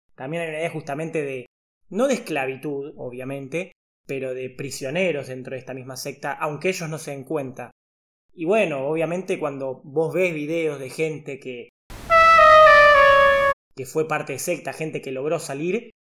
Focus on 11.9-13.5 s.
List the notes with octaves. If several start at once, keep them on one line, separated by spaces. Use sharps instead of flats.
E5
D#5
D5
C#5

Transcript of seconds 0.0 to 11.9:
También hay una idea justamente de, no de esclavitud, obviamente, pero de prisioneros dentro de esta misma secta, aunque ellos no se den cuenta. Y bueno, obviamente cuando vos ves videos de gente que,